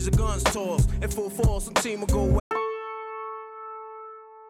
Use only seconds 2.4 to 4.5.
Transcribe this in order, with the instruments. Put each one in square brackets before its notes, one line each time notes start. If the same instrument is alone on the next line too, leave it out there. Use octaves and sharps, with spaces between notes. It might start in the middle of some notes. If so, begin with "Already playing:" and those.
[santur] A4 C#6